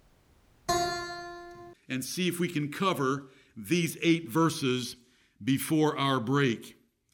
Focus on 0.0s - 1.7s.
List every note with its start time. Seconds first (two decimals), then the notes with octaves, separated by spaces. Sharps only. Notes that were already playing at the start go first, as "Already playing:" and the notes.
0.69 F4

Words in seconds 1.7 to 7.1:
and see if we can cover these eight verses before our break.